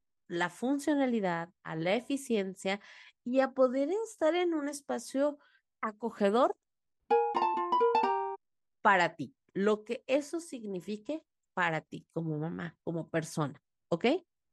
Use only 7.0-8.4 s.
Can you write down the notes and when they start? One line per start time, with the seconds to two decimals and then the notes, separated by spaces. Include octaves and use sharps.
7.10 A#4 G#5
7.35 F4 A#5
7.42 A5
7.57 F4
7.72 B5
7.80 A#4
7.95 A5
8.03 G4 A#5